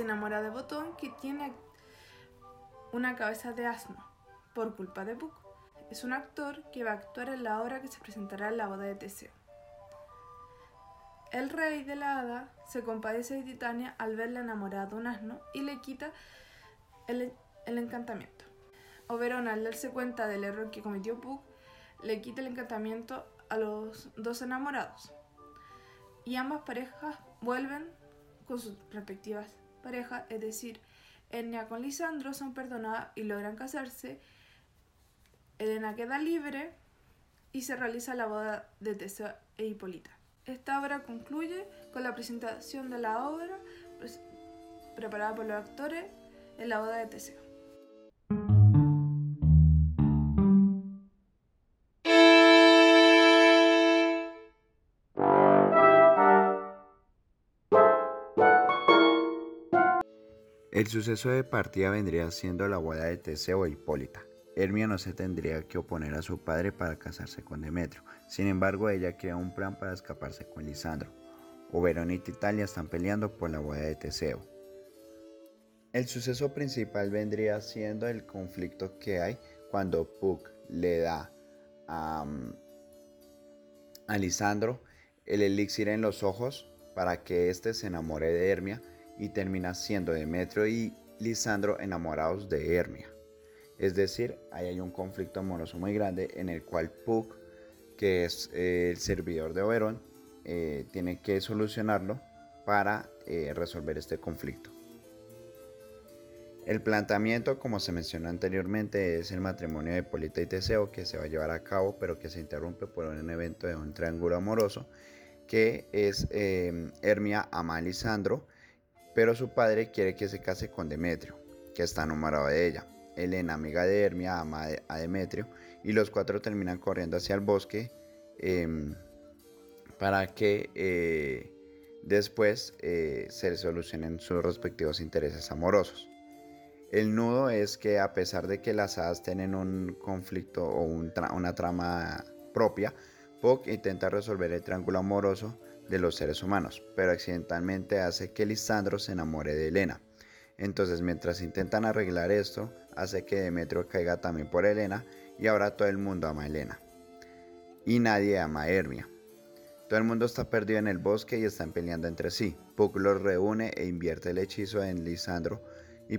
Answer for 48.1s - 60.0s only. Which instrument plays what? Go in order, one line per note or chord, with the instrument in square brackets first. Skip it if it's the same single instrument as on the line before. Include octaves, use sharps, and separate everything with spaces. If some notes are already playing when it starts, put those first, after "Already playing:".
[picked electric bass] G#3
G#2
D3
D#2
D2
G3
[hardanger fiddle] E4 A4
[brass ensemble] G1
G#1 E4 G4 E5
G3 D4 A#4 E5 F#5 A#5
[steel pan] G#4 A4 C5 E5 G#5
F4 A4 B4 D5 F#5
D5 C#6
E4 F4 G#4 A#4 D5 C#6
F4 F5 F#5